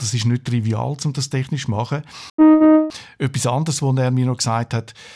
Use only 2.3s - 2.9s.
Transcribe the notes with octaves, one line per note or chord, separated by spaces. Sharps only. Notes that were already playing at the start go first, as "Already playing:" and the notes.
D#4
D#4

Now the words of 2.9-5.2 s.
Etwas anderes, was er mir noch gesagt hat,